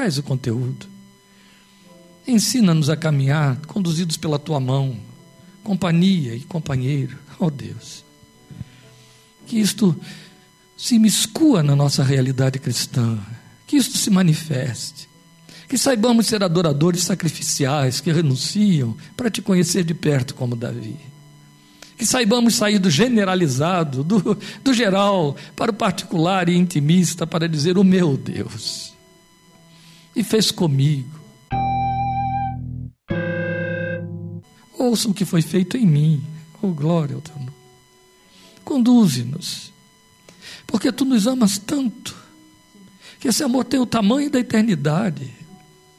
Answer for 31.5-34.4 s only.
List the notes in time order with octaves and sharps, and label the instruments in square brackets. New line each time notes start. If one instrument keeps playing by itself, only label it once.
[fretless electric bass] E1 B2 [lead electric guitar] G5
[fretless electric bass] G#2 E3 F3 [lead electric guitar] C5 C#5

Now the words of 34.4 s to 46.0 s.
Ouça o que foi feito em mim. Oh, glória ao teu nome. Conduze-nos Porque tu nos amas tanto, que esse amor tem o tamanho da eternidade.